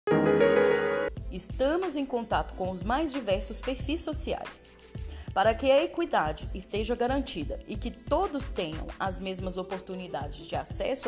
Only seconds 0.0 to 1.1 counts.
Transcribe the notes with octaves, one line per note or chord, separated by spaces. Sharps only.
G#4
E2 D#3 G#3 C#4 A#4
G#4 B4
A#4 C#5
G#4 B4
A#4